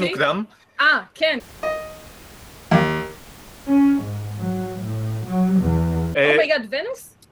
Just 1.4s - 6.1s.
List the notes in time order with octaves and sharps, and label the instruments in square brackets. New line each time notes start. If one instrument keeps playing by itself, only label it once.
[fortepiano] D#5
D#2
[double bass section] C#4
G#2
F#3
A2
F#3
E2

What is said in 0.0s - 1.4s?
מוקדם. אה, כן.